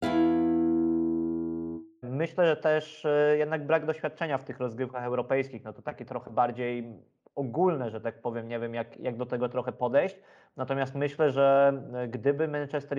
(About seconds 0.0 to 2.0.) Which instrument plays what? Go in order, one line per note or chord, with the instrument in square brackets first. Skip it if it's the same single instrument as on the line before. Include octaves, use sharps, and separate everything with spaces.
[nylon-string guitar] E2 G2 E4 F5